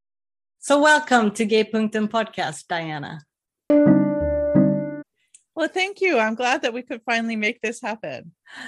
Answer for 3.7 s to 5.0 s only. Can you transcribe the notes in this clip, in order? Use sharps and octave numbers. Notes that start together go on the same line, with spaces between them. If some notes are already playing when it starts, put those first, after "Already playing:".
Already playing: D4
D3 G3 C4 D#4
D2
D3 G3 C4 D#4